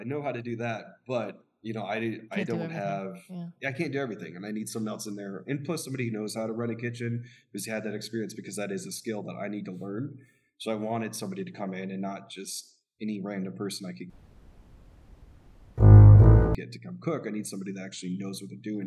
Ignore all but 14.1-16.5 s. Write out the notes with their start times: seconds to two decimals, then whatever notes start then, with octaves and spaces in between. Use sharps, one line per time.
15.79 G#1
16.18 A1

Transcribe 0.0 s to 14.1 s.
I know how to do that, but you know, I I Can't do don't everything. have Yeah. I can't do everything, and I need someone else in there. And plus, somebody who knows how to run a kitchen who's had that experience because that is a skill that I need to learn. So I wanted somebody to come in and not just any random person I could